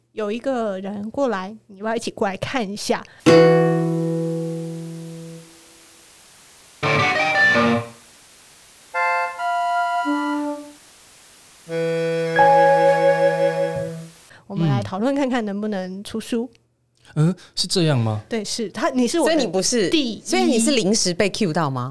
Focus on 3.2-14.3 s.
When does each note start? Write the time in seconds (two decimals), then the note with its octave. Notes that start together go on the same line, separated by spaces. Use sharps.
3.26 E3 F#4
6.83 A2 D3
6.99 G4 F#5
7.15 D#5 G5
7.35 B1 D5
7.55 A#2
8.94 C5 F5 A5
9.39 F5 B5 F6
10.05 D4
11.69 E3
12.36 C#5 G#5 G#6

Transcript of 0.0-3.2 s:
有一个人过来，你要一起过来看一下？